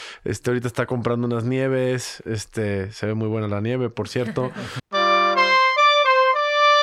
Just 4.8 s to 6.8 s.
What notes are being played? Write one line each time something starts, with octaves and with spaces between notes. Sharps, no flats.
G3 F4 D5 D6
C5 C6
D5 D6
C5 C6
D5 D6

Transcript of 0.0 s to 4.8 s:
Este, ahorita está comprando unas nieves. Este, se ve muy buena la nieve, por cierto.